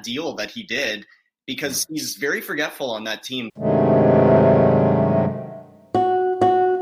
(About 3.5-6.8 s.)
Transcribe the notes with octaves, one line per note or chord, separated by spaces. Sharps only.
G2 C3 D#3 F#3 G#3 A3
F#4
F#4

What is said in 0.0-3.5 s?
deal that he did because he's very forgetful on that team.